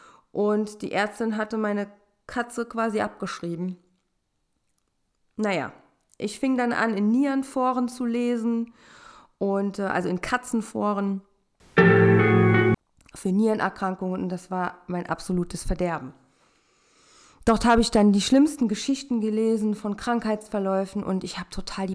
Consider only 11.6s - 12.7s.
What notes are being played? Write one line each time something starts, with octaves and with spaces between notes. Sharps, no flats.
A2 F3 G4 A4
F#4 G#4
F#4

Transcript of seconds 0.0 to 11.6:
Und die Ärztin hatte meine Katze quasi abgeschrieben. Naja, ich fing dann an, in Nierenforen zu lesen und äh, also in Katzenforen